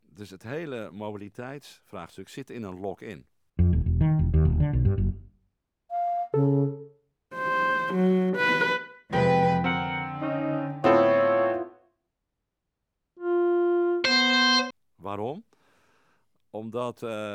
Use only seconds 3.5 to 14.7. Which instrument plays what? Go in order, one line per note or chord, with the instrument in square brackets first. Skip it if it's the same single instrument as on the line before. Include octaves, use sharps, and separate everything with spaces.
[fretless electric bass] F2
D#1
E1
D#3
E1
D#2
D#1
D3
B1
G2
F#1
[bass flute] F5
[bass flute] C#3 [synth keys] A4
[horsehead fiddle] C5
F#3
B4
[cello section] F2 C3 B4 [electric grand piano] G#3 [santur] G5
[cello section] D3 [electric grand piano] C4 [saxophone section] A#4 F#5
[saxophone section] C#4 D#4
[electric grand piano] A2 C4 A4 [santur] B3 E4 F4 [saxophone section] C#5
[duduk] F4
[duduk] B3 [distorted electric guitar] C5